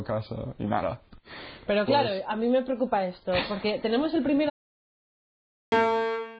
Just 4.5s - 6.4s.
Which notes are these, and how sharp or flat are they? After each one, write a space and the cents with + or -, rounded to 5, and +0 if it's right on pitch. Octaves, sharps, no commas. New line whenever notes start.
A3 +45